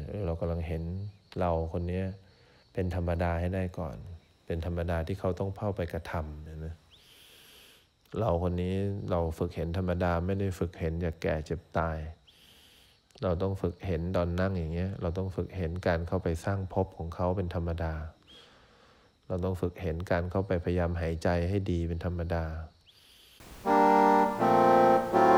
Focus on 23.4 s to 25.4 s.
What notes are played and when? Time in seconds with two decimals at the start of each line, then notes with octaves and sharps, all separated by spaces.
23.65 G3 A#3 D4
24.38 A#2 F3 A3 C4
25.11 A2 F#3 A3 C4 F4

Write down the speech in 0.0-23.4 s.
เรากำลังเห็นเราคนนี้เป็นธรรมดาให้ได้ก่อนเป็นธรรมดาที่เขาต้องเข้าไปกระทำนะเราคนนี้เราฝึกเห็นธรรมดาไม่ได้ฝึกเห็นอยากแก่เจ็บตายเราต้องฝึกเห็นตอนนั่งอย่างเงี้ย เราต้องฝึกเห็นการเข้าไปสร้างภพของเขาเป็นธรรมดาเราต้องฝึกเห็นการเข้าไปพยายามหายใจให้ดีเป็นธรรมดา